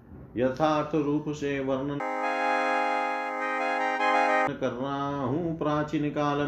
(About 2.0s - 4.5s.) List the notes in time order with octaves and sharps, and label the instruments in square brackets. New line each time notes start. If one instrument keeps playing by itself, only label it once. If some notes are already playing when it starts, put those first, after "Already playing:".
Already playing: [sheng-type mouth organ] C4 D#4 G#4
F5 G#5
D#5 G5
F5 G#5
G5 A#5
C4 D#4 G#4 G#5 C6
F5 G#5
D#5 G5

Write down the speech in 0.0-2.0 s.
यथार्थ रूप से वर्णन